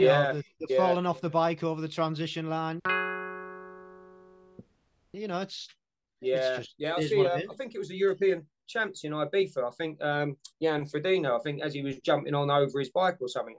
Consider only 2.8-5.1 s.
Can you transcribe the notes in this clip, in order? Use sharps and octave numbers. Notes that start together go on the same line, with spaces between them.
F#3 G#4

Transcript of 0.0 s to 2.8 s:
Yeah, they're, they're yeah. falling off the bike over the transition line.